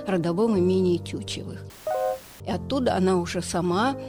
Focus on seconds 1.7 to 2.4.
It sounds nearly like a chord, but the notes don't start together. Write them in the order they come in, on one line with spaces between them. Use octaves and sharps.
D#5 F#5 C5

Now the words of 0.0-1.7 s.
родовом имении Тючевых.